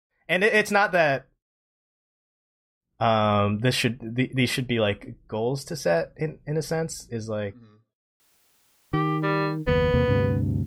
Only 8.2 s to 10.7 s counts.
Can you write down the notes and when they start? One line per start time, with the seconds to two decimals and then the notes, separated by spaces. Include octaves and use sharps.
8.93 D#3 G4
9.23 G3
9.67 F#1 D#2 B3
9.94 E2 C3 A#3
10.08 D2 G2 C3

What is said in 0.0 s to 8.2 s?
And it, it's not that um this should th- these should be like goals to set in in a sense is like